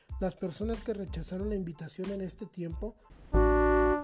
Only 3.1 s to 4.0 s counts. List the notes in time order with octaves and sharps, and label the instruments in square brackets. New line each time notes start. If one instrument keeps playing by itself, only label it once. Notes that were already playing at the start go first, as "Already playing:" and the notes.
[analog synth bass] A1 [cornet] D4 [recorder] F#4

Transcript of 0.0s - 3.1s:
Las personas que rechazaron la invitación en este tiempo